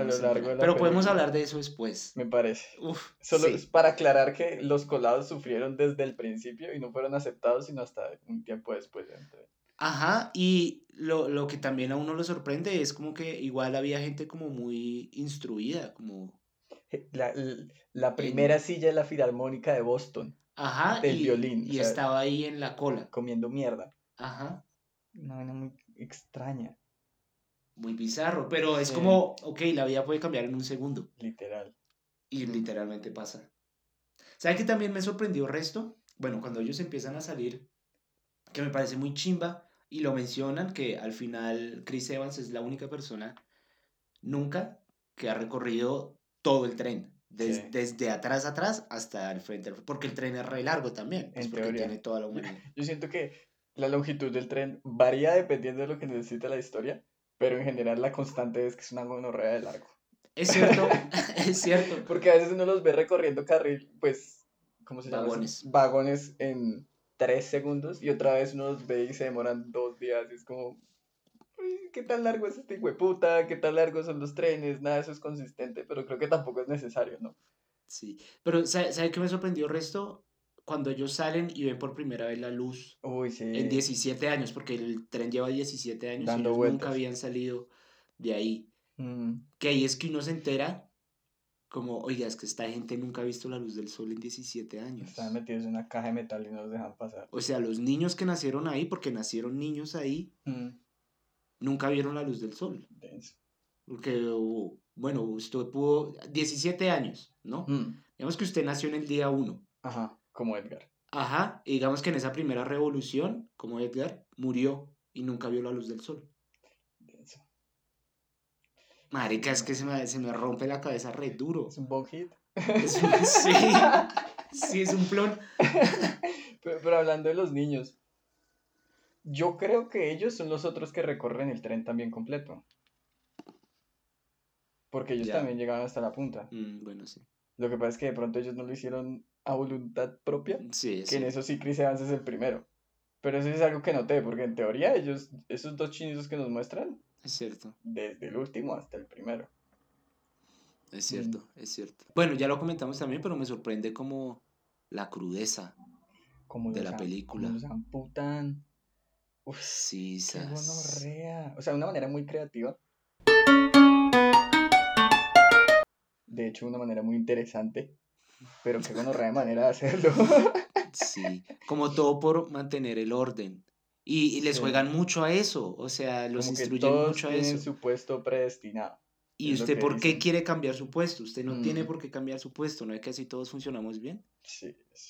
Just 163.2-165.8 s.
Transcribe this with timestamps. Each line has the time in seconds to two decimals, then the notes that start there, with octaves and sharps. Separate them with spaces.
163.27 A4
163.47 C#4
163.74 C#4
164.13 B3
164.33 A#5
164.53 D#4
164.72 F#5
164.97 A3
165.11 A5
165.35 F5
165.51 A#4
165.68 D#5